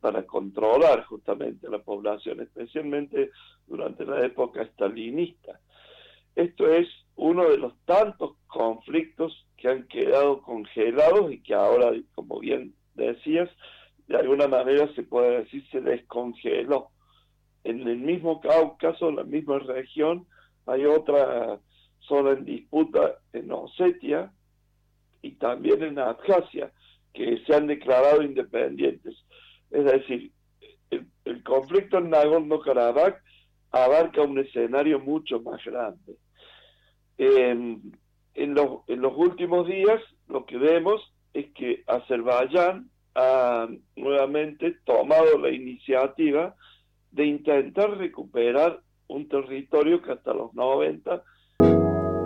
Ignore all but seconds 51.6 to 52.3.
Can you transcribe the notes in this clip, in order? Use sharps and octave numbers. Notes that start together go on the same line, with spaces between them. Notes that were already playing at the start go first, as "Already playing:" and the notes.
Already playing: F#2 E3 B3 E4 G#4